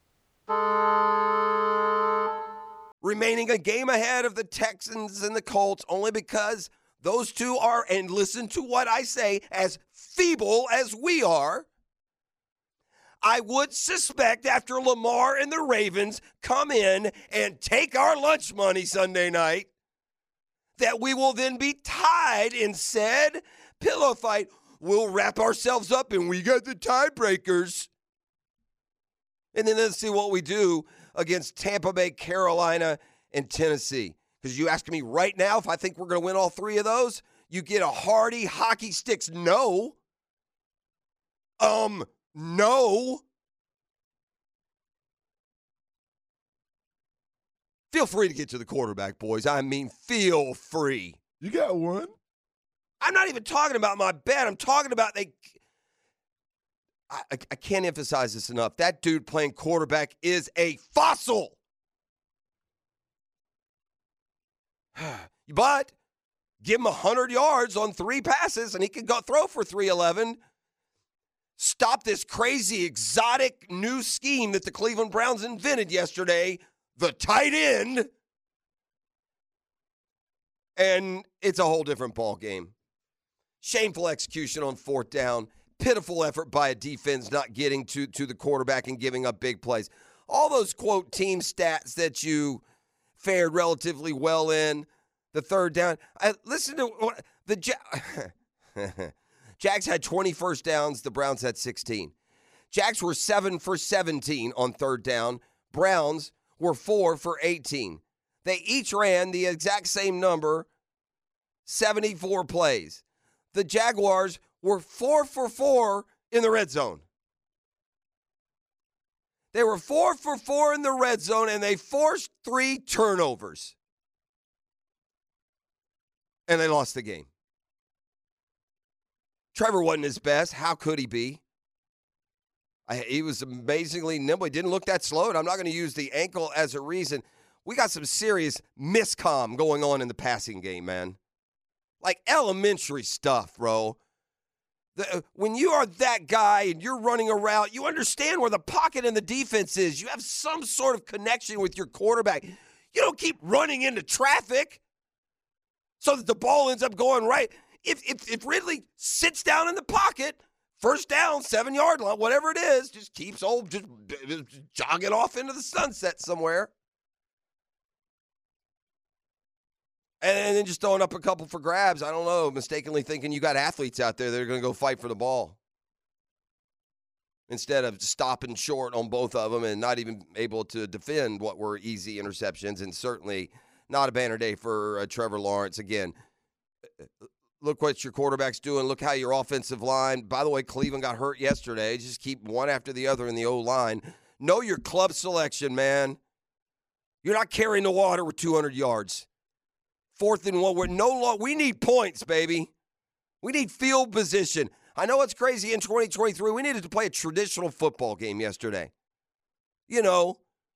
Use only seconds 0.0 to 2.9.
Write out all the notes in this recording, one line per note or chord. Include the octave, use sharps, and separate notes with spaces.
G#3 A4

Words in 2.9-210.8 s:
remaining a game ahead of the Texans and the Colts only because those two are, and listen to what I say, as feeble as we are. I would suspect after Lamar and the Ravens come in and take our lunch money Sunday night, that we will then be tied in said pillow fight. We'll wrap ourselves up and we got the tiebreakers. And then let's see what we do against Tampa Bay, Carolina, and Tennessee. Because you asking me right now if I think we're going to win all three of those, you get a hearty hockey sticks no. Um, no. Feel free to get to the quarterback, boys. I mean, feel free. You got one. I'm not even talking about my bet. I'm talking about they. I, I, I can't emphasize this enough. That dude playing quarterback is a fossil. but give him 100 yards on three passes and he could go throw for 311. Stop this crazy, exotic new scheme that the Cleveland Browns invented yesterday the tight end. And it's a whole different ball game. Shameful execution on fourth down. Pitiful effort by a defense not getting to, to the quarterback and giving up big plays. All those quote team stats that you fared relatively well in. The third down. I, listen to what the Jags had 20 first downs. The Browns had 16. Jags were seven for 17 on third down. Browns were four for 18. They each ran the exact same number, 74 plays. The Jaguars were four for four in the red zone. They were four for four in the red zone and they forced three turnovers. And they lost the game. Trevor wasn't his best. How could he be? I, he was amazingly nimble. He didn't look that slow, and I'm not going to use the ankle as a reason. We got some serious miscom going on in the passing game, man. Like elementary stuff, bro. The, uh, when you are that guy and you're running around, you understand where the pocket and the defense is. You have some sort of connection with your quarterback. You don't keep running into traffic so that the ball ends up going right. If, if, if Ridley sits down in the pocket, first down, seven yard line, whatever it is, just keeps old, just, just jogging off into the sunset somewhere. And then just throwing up a couple for grabs. I don't know, mistakenly thinking you got athletes out there that are going to go fight for the ball. Instead of stopping short on both of them and not even able to defend what were easy interceptions, and certainly not a banner day for uh, Trevor Lawrence. Again, look what your quarterback's doing. Look how your offensive line. By the way, Cleveland got hurt yesterday. Just keep one after the other in the O line. Know your club selection, man. You're not carrying the water with 200 yards. Fourth and one. We're no long. We need points, baby. We need field position. I know it's crazy in 2023. We needed to play a traditional football game yesterday. You know,